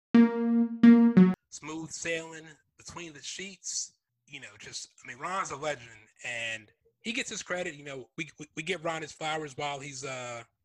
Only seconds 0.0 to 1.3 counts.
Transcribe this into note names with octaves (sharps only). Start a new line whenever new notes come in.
A#3
A#3
F#3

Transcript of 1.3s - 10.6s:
smooth sailing between the sheets. You know, just, I mean, Ron's a legend, and he gets his credit. You know, we, we, we give Ron his flowers while he's uh